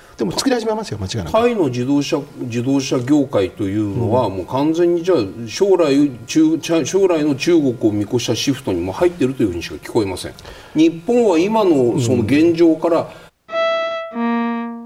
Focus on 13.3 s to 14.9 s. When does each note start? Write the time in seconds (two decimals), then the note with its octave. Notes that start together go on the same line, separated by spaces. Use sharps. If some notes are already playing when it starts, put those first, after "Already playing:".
13.51 E5
14.14 A#3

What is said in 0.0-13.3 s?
でも作り始めますよ間違いないタイの自動車自動車業界というのは、もう完全にじゃあ将来中将来の中国を見越したシフトにも入っているというふうにしか聞こえません。日本は今のその現状から、